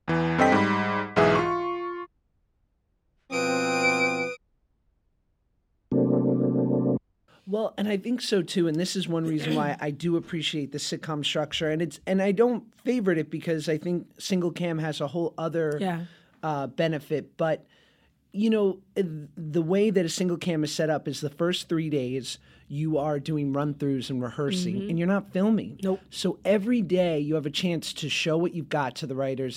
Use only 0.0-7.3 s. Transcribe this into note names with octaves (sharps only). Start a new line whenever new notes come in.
E2 E3
G2 C4 A4 D#5 G5 B6
G#2 G3 B5
B1 G#2 E3 G#4 E5
F4 C#6
B2 F3 C4 B4 D#6 D7
C3 F#3 A3 A#3 C4 D4